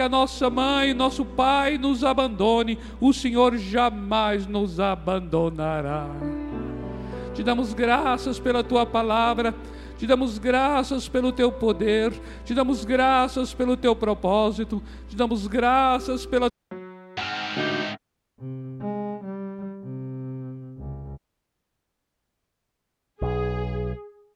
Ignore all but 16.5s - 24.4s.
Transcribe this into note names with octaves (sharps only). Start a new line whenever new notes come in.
F#3
G#2 C4 F#5 G#5 F6
D2 A2 D#4 G4
C3
G#3
G3
C3
C#2
B1 G#4